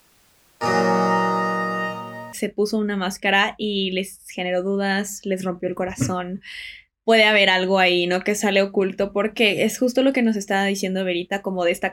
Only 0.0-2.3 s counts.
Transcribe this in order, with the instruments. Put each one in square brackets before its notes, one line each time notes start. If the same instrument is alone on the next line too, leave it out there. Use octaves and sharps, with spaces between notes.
[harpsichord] A#2 E3 F#3 [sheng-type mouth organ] D#5 A#5